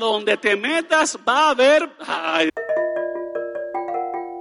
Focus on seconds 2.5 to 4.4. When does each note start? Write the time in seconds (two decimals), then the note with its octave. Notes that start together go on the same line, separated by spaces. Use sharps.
2.57 A#4 E5
2.69 D#5
2.76 F4 E5
2.96 F4 D5
3.15 F4
3.35 A#4 D5
3.55 C#5 D5
3.74 F4 G5
3.88 F5
3.94 A#4 F#5
4.14 F4 G5